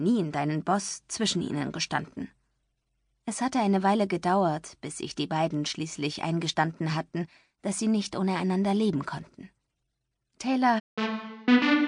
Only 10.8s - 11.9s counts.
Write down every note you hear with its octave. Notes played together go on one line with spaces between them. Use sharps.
A3
B3
D4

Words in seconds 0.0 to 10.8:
nie in deinen Boss zwischen ihnen gestanden. Es hatte eine Weile gedauert, bis sich die beiden schließlich eingestanden hatten, dass sie nicht ohne einander leben konnten. Taylor